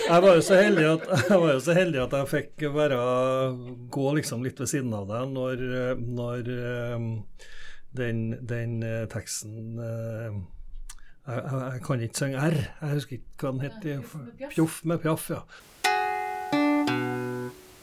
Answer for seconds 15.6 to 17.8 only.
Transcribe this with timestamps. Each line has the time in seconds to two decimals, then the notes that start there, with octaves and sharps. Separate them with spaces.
15.84 F#4 G#4
16.52 D4
16.87 B2